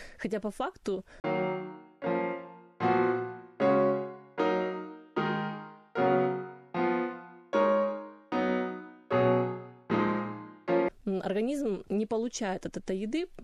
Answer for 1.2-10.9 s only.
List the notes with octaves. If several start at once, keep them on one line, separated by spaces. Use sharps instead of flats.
D#3 F#3 A#3
F3 A#3 C#4
A#2 F3 B3 F#4
C#3 G#3 C#4 F#4 C#5
F#3 A#3 D#4 A#4
D#3 G#3 D#4 A#4
C#3 F#3 B3 F#4 A#4
F3 B3 F4
G#3 D#4 A#4 C#5
F#3 B3 D#4
B2 F#3 C#4 G#4 C#5
A#2 F3 G#3 D#4
F3 A#3 C#4 F4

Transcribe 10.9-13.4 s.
организм не получает от этой еды